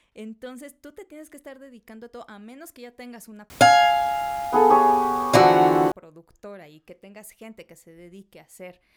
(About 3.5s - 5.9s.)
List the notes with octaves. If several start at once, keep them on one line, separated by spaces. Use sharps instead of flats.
F5 G#5 E6
B3 G#4 A4
G4 G#4 C#5
D3 E3 F3 F#4 B5 E6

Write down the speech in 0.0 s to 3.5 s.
Entonces tú te tienes que estar dedicando a todo, a menos que ya tengas una